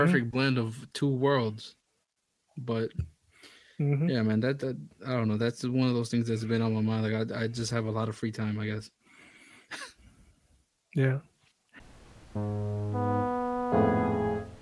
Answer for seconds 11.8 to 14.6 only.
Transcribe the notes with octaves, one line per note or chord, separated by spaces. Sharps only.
G#2
B3
G#1 F2 A2 G#4